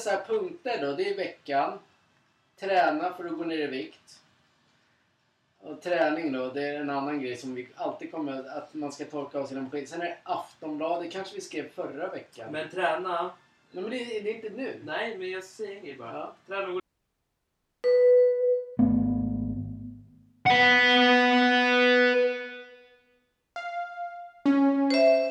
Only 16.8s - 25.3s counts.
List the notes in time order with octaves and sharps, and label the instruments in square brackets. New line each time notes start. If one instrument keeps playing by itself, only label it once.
[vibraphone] B4
[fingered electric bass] G#1 A3 B3
[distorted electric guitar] B4 F#5
[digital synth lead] F5
C#4
[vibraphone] C5 E5